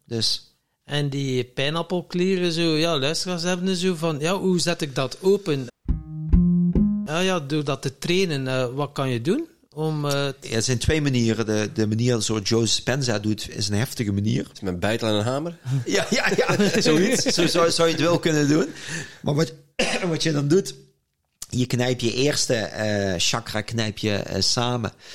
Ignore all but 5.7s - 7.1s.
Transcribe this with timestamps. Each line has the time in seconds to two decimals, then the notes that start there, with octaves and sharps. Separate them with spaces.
5.89 D#3
6.33 F3
6.75 G#3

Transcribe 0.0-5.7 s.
Dus. En die pijnappelklieren, zo, ja, luisteraars hebben zo van, ja, hoe zet ik dat open?